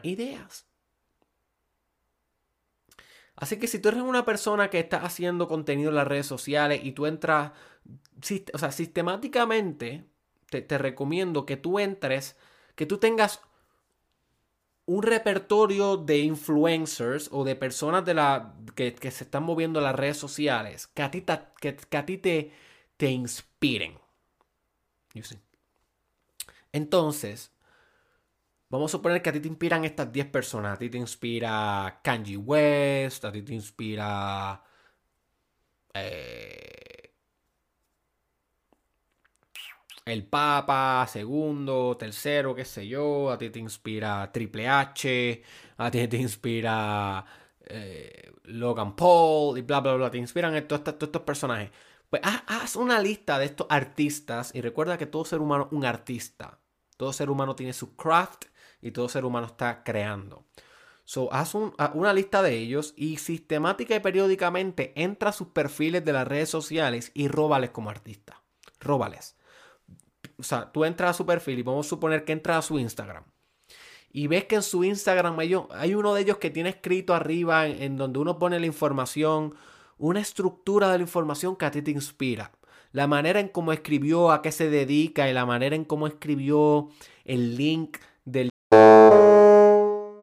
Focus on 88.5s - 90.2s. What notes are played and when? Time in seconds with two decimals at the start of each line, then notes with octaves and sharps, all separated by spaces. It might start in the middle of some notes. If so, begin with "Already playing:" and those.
88.72 A2
89.10 G#3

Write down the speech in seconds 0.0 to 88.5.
ideas. Así que si tú eres una persona que está haciendo contenido en las redes sociales y tú entras, o sea, sistemáticamente te, te recomiendo que tú entres, que tú tengas un repertorio de influencers o de personas de la, que, se están moviendo en las redes sociales que a ti, que, a ti te, te inspiren. Entonces, vamos a suponer que a ti te inspiran estas 10 personas. A ti te inspira Kanji West, a ti te inspira... Eh, el Papa, segundo, tercero, qué sé yo, a ti te inspira Triple H, a ti te inspira eh, Logan Paul y bla, bla, bla, te inspiran todos estos, estos personajes. Pues haz, una lista de estos artistas y recuerda que todo ser humano es un artista. Todo ser humano tiene su craft y todo ser humano está creando. So, haz una lista de ellos y sistemática y periódicamente entra a sus perfiles de las redes sociales y róbales como artista. Róbales o sea, tú entras a su perfil y vamos a suponer que entras a su Instagram. Y ves que en su Instagram hay, uno de ellos que tiene escrito arriba en, donde uno pone la información, una estructura de la información que a ti te inspira. La manera en cómo escribió, a qué se dedica y la manera en cómo escribió el link del